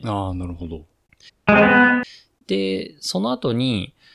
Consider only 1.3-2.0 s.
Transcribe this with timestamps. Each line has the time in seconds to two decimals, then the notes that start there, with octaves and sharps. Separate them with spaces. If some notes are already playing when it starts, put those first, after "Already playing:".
1.49 G#3
1.55 C4
1.62 B3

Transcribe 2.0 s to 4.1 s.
で、その後に、